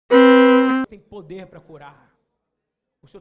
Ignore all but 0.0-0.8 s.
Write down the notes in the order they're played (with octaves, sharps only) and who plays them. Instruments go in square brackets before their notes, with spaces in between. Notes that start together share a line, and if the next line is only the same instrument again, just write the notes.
[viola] C4 [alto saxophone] B4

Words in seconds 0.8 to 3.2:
tem poder para curar. O Senhor